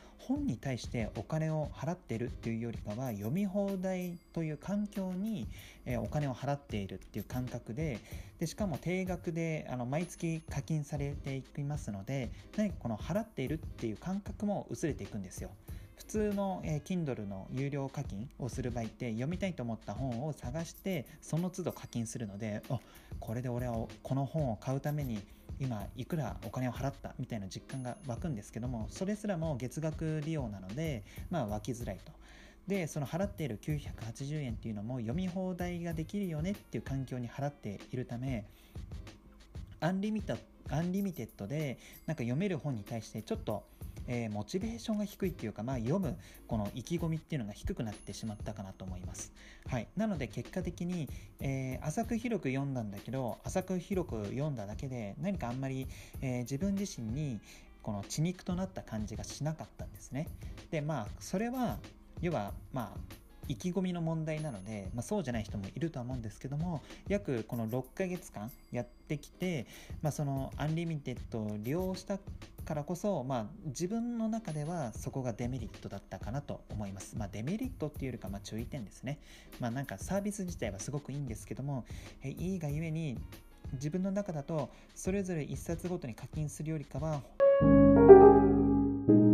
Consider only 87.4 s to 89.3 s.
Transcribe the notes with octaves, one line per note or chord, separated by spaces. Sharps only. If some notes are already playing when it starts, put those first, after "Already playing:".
Already playing: C#5
A#1 G#2 D#3 G#3 C#4
A#4
G4
G#4
A#2 G#3 D#4 G#4